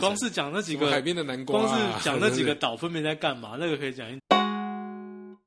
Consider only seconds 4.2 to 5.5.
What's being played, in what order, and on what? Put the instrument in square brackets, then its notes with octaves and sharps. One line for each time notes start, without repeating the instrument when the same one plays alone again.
[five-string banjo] G#3 F#4 F#5